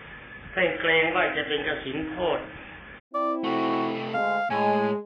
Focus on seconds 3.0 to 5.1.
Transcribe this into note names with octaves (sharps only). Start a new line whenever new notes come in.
C4 E4 D5
C3 A3 F#4
D2 G#3 F5
A2 G#3 G#5